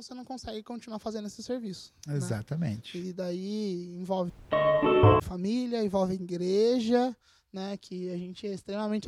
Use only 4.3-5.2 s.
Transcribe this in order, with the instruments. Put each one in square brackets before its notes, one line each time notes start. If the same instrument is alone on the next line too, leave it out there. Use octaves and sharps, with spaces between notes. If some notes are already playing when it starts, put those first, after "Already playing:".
[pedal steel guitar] D3 D#5 C#6
D4 F#4 A4
[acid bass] G#2 [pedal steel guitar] E4 C6